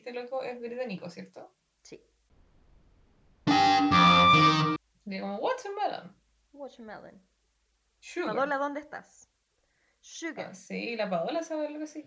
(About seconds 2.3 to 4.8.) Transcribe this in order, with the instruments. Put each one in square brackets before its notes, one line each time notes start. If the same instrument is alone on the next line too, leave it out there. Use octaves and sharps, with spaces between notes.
[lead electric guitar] D4 G5 [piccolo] G#5
[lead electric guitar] F2 [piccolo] D6
[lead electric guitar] D#3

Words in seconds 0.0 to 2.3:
este loco es británico, ¿cierto? Sí.